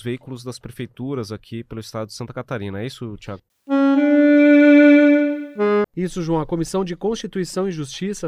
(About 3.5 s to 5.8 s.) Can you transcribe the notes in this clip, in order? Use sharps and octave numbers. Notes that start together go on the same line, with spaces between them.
C#4
D4
G#3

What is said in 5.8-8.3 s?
Isso, João. A Comissão de Constituição e Justiça,